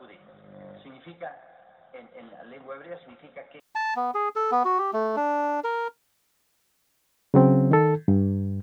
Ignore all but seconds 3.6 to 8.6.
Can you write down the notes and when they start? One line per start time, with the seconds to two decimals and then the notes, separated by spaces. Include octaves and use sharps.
3.75 A5
3.96 B3
4.14 G#4
4.36 A4
4.51 B3
4.65 F#4
4.79 G4
4.93 A3
5.16 D4
5.64 A#4
7.34 C#3 F#3 C4
7.71 D#3 A4
8.08 G2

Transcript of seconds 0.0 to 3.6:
judíos. Significa, en, en la lengua hebrea significa qué